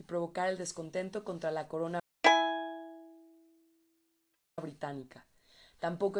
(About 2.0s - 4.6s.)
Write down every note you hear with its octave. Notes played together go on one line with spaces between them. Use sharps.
E4 G#5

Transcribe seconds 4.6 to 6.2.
británica. Tampoco